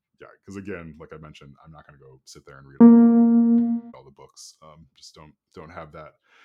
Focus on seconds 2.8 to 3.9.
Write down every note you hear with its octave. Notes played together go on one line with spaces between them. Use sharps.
A#3